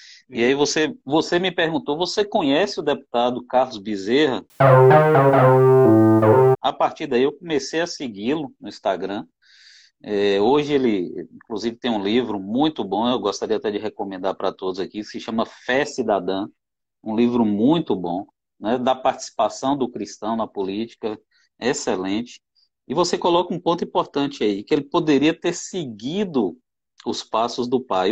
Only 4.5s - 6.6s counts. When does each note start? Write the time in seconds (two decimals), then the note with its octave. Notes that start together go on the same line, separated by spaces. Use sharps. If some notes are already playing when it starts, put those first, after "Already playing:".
4.60 C#3
4.67 C3
4.90 D#3
5.15 C#3
5.33 C#3
5.38 C3
5.85 A2
6.22 A2
6.32 C3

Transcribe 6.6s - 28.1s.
A partir daí eu comecei a segui-lo no Instagram. É, hoje ele, inclusive, tem um livro muito bom, eu gostaria até de recomendar para todos aqui, se chama Fé Cidadã, um livro muito bom né, da participação do cristão na política, excelente. E você coloca um ponto importante aí, que ele poderia ter seguido os passos do pai.